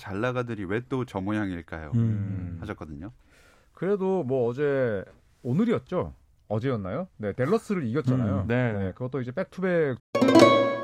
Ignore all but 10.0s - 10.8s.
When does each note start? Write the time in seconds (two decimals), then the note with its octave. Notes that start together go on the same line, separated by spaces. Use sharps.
10.15 C#5
10.21 C4
10.28 C5
10.35 E4
10.41 C#5